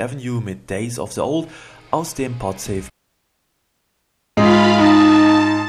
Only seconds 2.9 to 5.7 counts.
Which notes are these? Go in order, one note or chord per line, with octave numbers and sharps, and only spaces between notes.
G#2 G#3 F4 F5 B5
D#4 A5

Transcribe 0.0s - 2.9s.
Avenue mit Days of the Old aus dem Podsafe